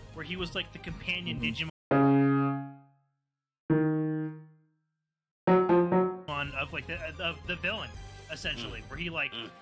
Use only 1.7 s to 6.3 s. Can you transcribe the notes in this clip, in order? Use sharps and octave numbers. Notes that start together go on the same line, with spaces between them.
C#3
D#3
F#3
F3
F#3